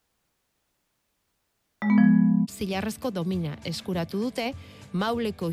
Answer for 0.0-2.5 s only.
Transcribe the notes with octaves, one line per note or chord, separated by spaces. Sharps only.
G#3
B3
F3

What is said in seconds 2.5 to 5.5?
zilarrezko domina eskuratu dute, mauleko